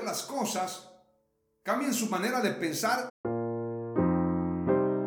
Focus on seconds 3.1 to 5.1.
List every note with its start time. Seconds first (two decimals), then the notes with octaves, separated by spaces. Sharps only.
3.25 A#2 A#3 F4
3.96 F2 F3 C4 D#4
4.66 C3 G3 D#4 C5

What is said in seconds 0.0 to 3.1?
las cosas. Cambien su manera de pensar